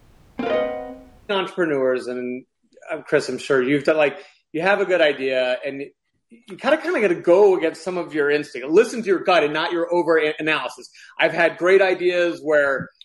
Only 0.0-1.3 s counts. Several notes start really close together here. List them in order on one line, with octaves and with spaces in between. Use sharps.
C4 F5 B4 D#5 F#5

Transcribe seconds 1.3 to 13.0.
entrepreneurs, and uh, Chris, I'm sure you've done like you have a good idea, and you kind of kind of got to go against some of your instinct. Listen to your gut and not your over analysis. I've had great ideas where